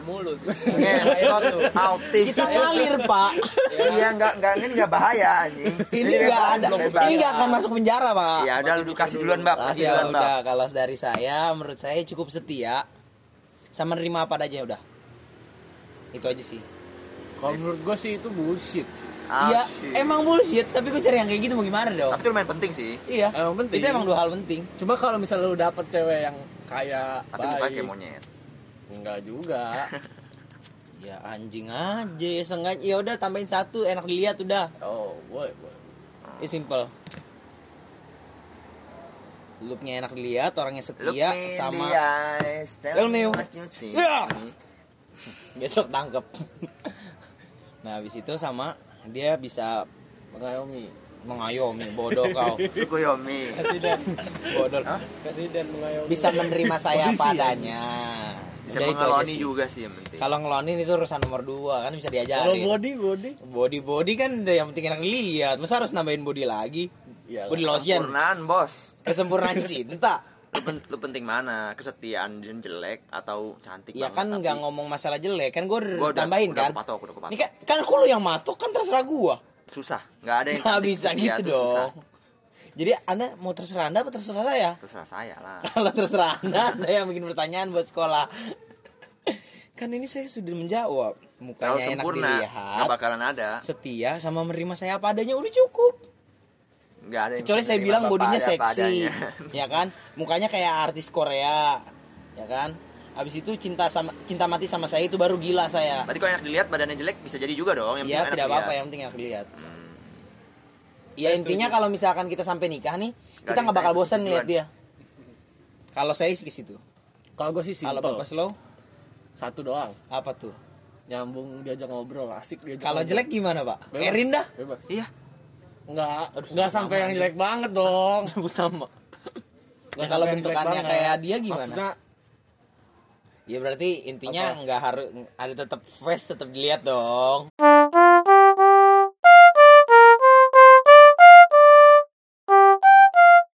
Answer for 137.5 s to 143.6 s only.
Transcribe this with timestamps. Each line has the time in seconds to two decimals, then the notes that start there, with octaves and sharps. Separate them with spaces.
137.62 D4
137.95 F4
138.27 G4
138.59 G4
139.25 F5
139.57 D5
139.90 A#4
140.22 C5
140.54 C5
140.87 D5
141.19 F5
141.53 D5
142.50 G4
142.83 G5
143.16 F5